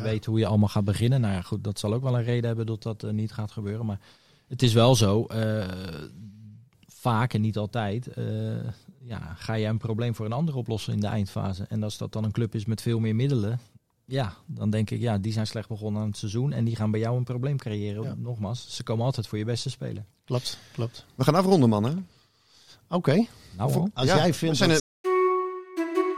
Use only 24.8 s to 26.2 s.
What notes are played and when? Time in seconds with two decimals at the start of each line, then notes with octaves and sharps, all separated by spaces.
25.04 F#4
25.77 E4
25.95 F#4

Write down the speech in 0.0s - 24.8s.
weet hoe je allemaal gaat beginnen. Nou ja, goed, dat zal ook wel een reden hebben dat dat niet gaat gebeuren. Maar het is wel zo, eh, vaak en niet altijd, eh, ja, ga je een probleem voor een ander oplossen in de eindfase. En als dat dan een club is met veel meer middelen, ja, dan denk ik, ja, die zijn slecht begonnen aan het seizoen en die gaan bij jou een probleem creëren. Ja. Nogmaals, ze komen altijd voor je beste spelen. Klopt, klopt. We gaan afronden, mannen. Oké, Nou, hoor. als Ja, jij we vindt zijn, dat...